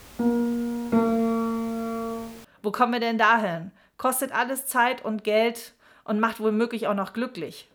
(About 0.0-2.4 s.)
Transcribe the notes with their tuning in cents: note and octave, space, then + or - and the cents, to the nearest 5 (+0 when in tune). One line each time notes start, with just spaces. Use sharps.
A#3 +30
A#3 -40